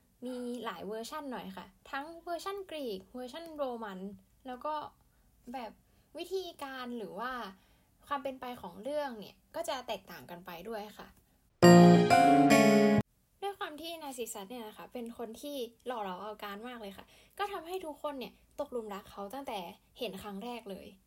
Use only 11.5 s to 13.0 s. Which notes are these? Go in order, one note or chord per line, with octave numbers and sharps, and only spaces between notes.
A#1 F3 G#4 G5 G#5 A#5
D3 C4 C#4 F5 F#5
G#3 A3 C#4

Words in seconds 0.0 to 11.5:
มีหลายเวอร์ชั่นหน่อยค่ะ ทั้งเวอร์ชั่นกรีกเวอร์ชั่นโรมันแล้วก็แบบวิธีการหรือว่าความเป็นไปของเรื่องเนี่ยก็จะแตกต่างกันไปด้วยค่ะ